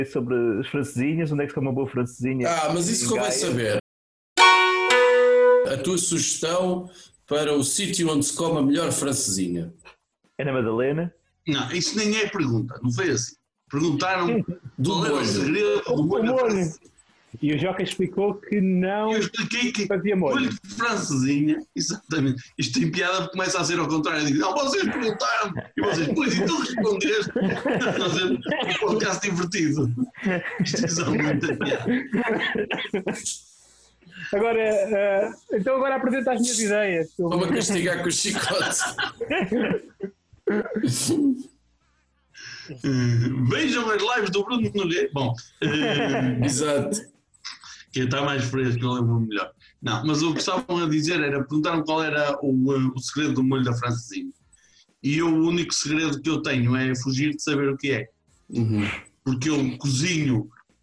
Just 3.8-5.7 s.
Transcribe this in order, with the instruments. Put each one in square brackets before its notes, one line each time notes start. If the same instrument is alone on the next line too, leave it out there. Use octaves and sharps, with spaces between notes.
[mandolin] F#4 A#4 C#6
[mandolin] B3 [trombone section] B4